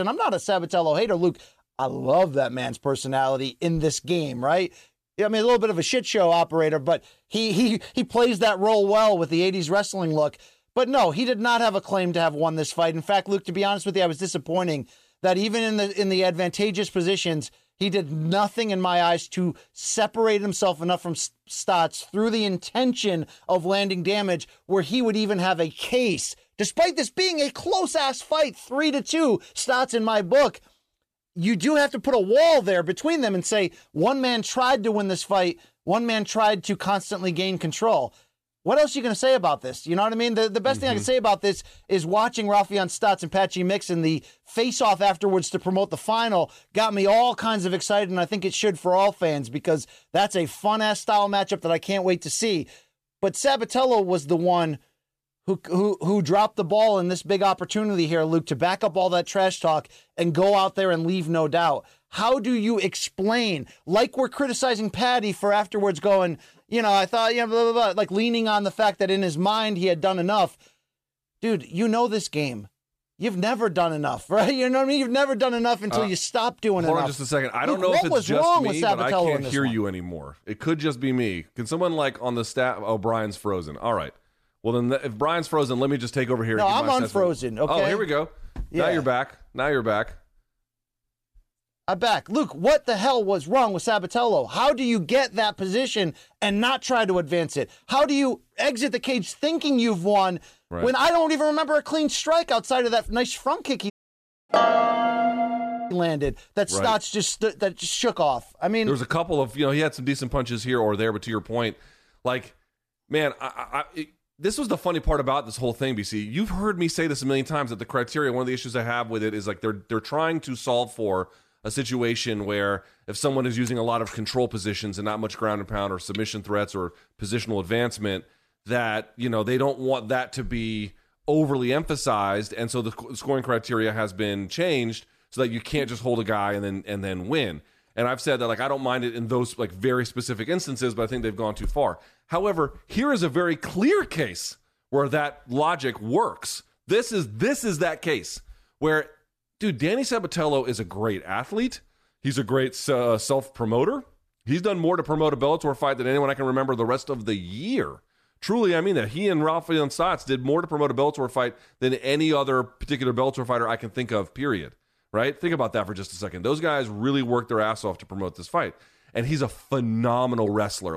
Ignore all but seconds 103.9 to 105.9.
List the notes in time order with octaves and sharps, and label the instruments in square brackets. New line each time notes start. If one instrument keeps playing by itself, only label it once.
[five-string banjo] A#3 E5 [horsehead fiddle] B3 F5